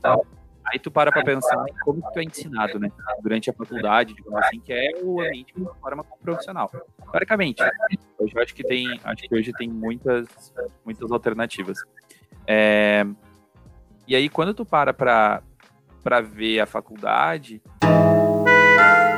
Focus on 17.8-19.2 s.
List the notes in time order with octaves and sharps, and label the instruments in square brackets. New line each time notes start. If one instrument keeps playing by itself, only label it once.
[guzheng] G#2 E3
[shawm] B4
[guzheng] A4 [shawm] F5